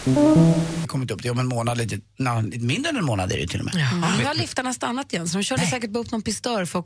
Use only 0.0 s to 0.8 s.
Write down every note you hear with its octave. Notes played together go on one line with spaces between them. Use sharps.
C3
D4
D#4
E3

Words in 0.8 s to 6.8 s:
kommit upp. Det är om en månad, lite, na, lite mindre än en månad är det till och med. Mm. Nu har liftarna stannat igen så de körde säkert bara upp någon pistör för att